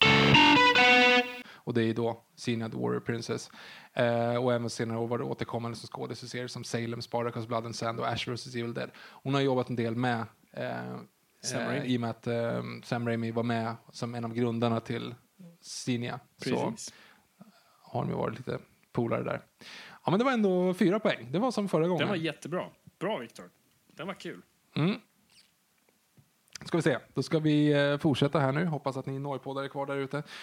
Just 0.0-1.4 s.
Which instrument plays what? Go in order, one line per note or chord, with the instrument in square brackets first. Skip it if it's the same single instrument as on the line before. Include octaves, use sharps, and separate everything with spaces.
[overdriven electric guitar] C#2 A4
D4 A#5
B4
B4 F#5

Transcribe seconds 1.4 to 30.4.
Och det är då the Warrior Princess. Eh, och även senare år var det återkommande som skådis i serier som Salem, Spartacus, Blood and Sand och Ash vs. Evil Dead. Hon har jobbat en del med eh, Sam eh, Raimi. i och med att eh, Sam Raimi var med som en av grundarna till Sinia. Så Precis. har de ju varit lite polare där. Ja, men det var ändå fyra poäng. Det var som förra gången. Den var jättebra. Bra, Viktor. Den var kul. Ska vi se, då ska vi eh, fortsätta här nu. Hoppas att ni norrpoddare är kvar där ute.